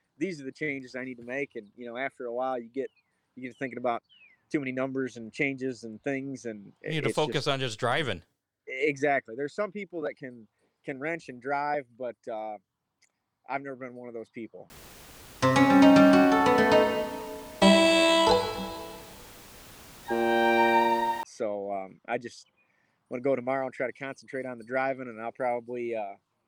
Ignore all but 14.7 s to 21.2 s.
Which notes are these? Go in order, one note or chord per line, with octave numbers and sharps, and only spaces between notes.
C3
C#4
G3
D#4
G3
F#4
A4
B3
A3
D#4
G3 E4
A4 B4 G#5
A#2 G5 A#5